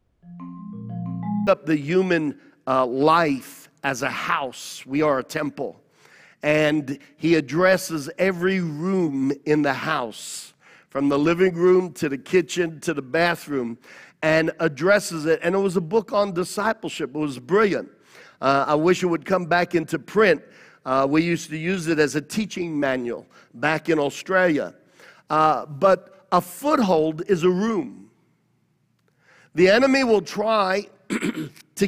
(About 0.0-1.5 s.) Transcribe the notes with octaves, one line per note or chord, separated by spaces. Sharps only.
F3
C4
G#3
A#2
F3
C4
G#3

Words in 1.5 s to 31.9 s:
up the human uh, life as a house. We are a temple and he addresses every room in the house, from the living room to the kitchen to the bathroom, and addresses it. And it was a book on discipleship. It was brilliant. Uh, I wish it would come back into print. Uh, we used to use it as a teaching manual back in Australia. Uh, but a foothold is a room. The enemy will try to